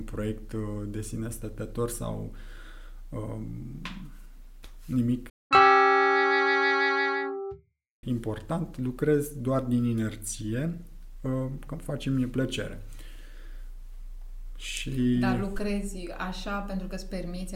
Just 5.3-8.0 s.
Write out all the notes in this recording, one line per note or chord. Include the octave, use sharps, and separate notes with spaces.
C#4 G4 E6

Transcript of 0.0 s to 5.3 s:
proiect uh, de sine stătător sau um, nimic